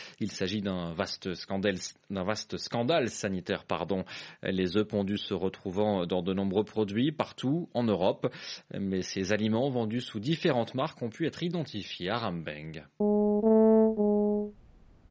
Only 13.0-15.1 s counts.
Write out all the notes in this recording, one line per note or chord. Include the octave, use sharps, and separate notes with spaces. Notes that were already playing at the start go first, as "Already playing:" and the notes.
Already playing: G#3
A3
G#3